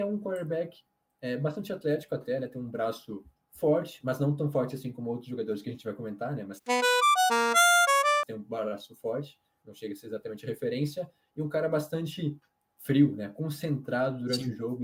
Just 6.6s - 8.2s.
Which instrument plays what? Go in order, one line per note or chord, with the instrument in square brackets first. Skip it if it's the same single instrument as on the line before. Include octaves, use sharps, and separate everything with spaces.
[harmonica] B3
B4
D6
F#5
A#3
F5
C#5
D5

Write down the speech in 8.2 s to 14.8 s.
tem um braço forte, não chega a ser exatamente a referência, e um cara bastante frio, né? Concentrado durante Sim. o jogo,